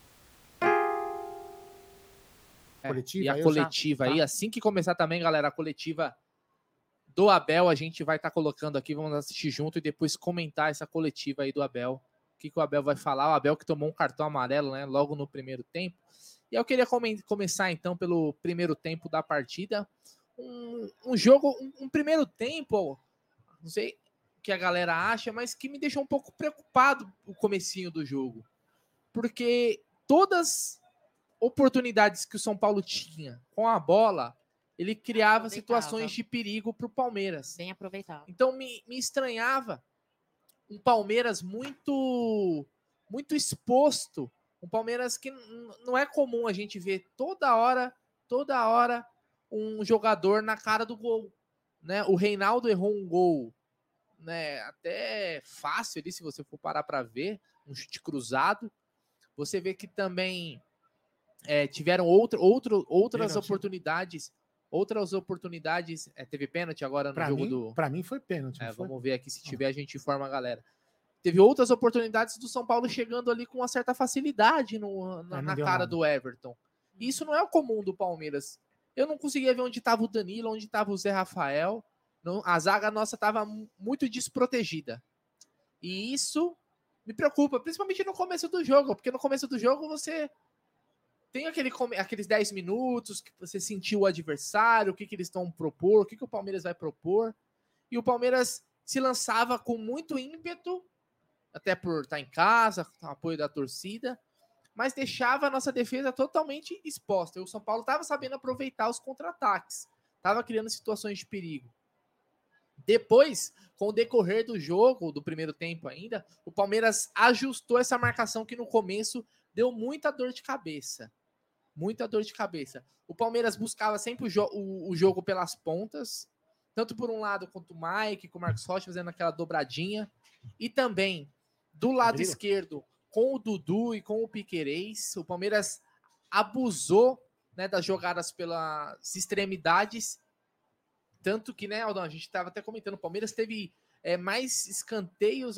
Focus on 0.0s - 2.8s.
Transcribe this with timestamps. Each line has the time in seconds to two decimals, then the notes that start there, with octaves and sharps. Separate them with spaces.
0.62 F4 G4 G#4